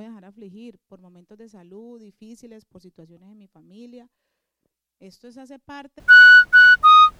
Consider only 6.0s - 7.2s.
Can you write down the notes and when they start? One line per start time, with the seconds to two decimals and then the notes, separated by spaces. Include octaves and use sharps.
6.09 F#6
6.53 F#6
6.83 D#6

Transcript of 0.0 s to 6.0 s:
a dejar afligir por momentos de salud difíciles, por situaciones en mi familia. Esto es, hace parte